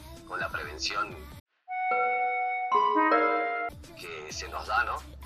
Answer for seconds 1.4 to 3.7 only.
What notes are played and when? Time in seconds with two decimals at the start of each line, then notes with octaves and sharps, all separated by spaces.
1.68 F#5
1.91 B4
2.72 G#4 B5 C6
2.95 D#4
3.11 A#4 D5 F5